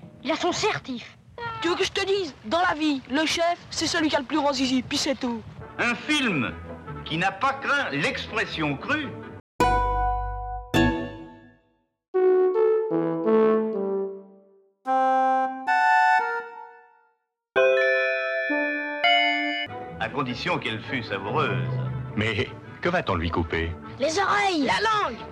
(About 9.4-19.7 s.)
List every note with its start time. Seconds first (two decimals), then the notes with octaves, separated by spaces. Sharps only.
9.60 G1 B4 F#5
10.74 G#1 B3 E4 C#5 A5
12.15 F#4
12.55 A4
12.90 E3
13.25 A3
13.73 G3
14.86 C4
15.67 F#5 A5
16.19 A#4
17.56 G4 C5 E5 F#6 G6 D#7
17.77 A6 D7
18.50 D4
19.04 F5 C7 C#7 F#7